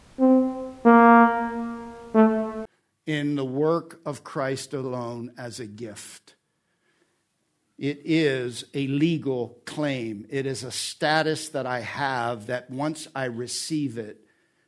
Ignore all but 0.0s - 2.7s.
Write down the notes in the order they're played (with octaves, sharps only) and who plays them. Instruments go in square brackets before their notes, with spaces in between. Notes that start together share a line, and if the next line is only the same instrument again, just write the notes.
[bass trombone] C4
A#3
A3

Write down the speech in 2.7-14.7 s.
in the work of Christ alone as a gift. It is a legal claim. It is a status that I have that once I receive it,